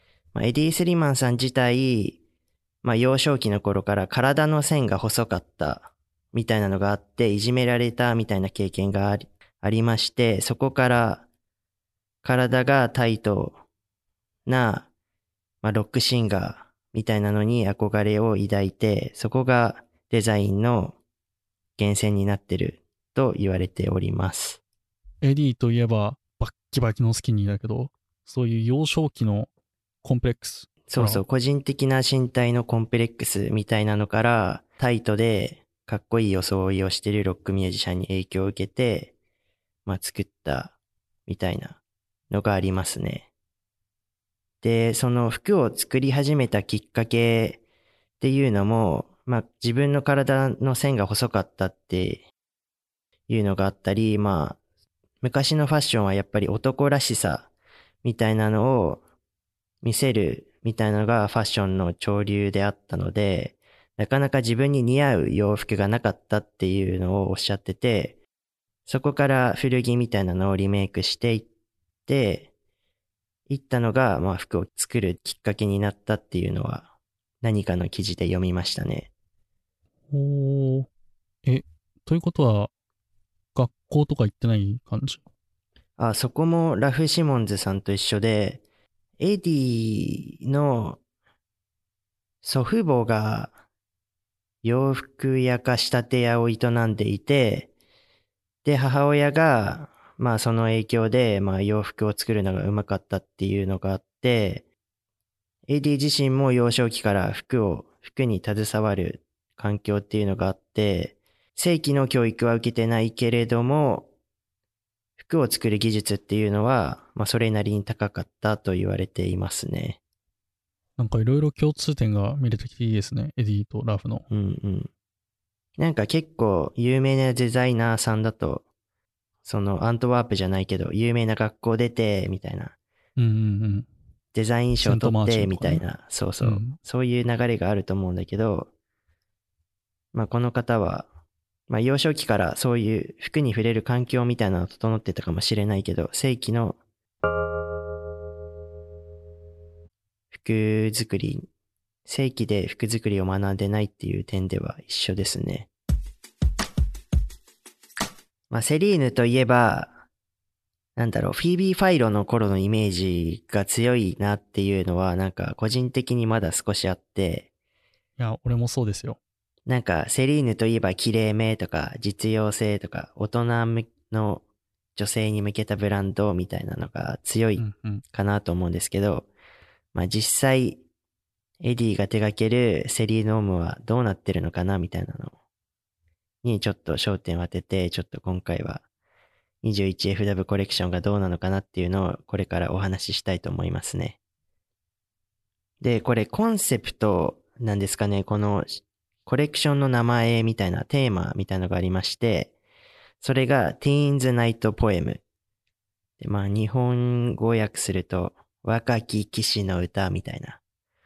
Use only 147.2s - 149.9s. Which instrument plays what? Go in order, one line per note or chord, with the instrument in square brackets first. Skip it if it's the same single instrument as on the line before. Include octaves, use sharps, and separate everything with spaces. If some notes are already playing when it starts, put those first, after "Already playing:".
[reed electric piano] E2 G#4 C5 D#5 D6 F6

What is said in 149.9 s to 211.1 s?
服作り、正規で服作りを学んでないっていう点では一緒ですね。まあセリーヌといえば、なんだろう、フィービー・ファイロの頃のイメージが強いなっていうのは、なんか個人的にまだ少しあって、いや、俺もそうですよ。なんか、セリーヌといえば綺麗めとか、実用性とか、大人向の女性に向けたブランドみたいなのが強いうんうん。かなと思うんですけど、まあ実際、エディが手掛けるセリーノームはどうなってるのかなみたいなのにちょっと焦点を当てて、ちょっと今回は 21FW コレクションがどうなのかなっていうのをこれからお話ししたいと思いますね。で、これコンセプトなんですかね、このコレクションの名前みたいなテーマみたいなのがありまして、それが Teens Night Poem。でまあ日本語訳すると若き騎士の歌みたいな